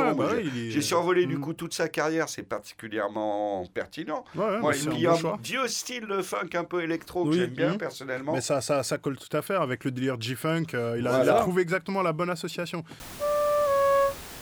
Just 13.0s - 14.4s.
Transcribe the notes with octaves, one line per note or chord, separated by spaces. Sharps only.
D5
C#5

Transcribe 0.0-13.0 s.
Ouais, bah j'ai- ouais, il est- J'ai survolé du Mm. coup toute sa carrière, c'est particulièrement pertinent. Ouais, Moi, et c'est puis un bon vieux style de funk un peu électro que j'aime bien Mhm. personnellement. Mais ça, ça, ça colle tout à fait avec le délire G-Funk. euh, il, a, il a trouvé exactement la bonne association.